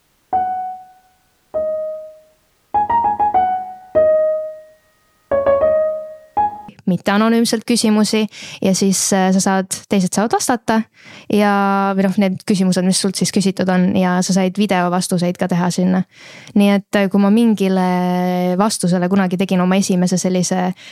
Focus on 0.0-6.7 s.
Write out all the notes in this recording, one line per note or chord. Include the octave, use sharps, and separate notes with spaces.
F#5
D#5
G#5
A#5
G#5
G#5
F#5
D#5
C#5
C#5
D#5
G#5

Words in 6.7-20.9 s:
mitte anonüümselt küsimusi ja siis äh, sa saad, teised saavad vastata. ja, või noh, need küsimused, mis sult siis küsitud on ja sa said videovastuseid ka teha sinna. nii et äh, kui ma mingile vastusele kunagi tegin oma esimese sellise